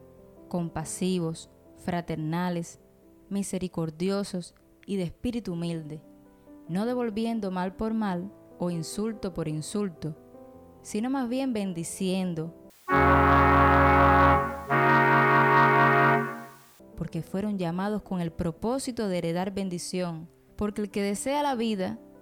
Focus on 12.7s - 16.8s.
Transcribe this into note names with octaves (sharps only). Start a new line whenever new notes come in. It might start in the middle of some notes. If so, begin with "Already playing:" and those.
D#2 C#3 F#3 C#4 F#4
C#3 A#3 D#4 F#4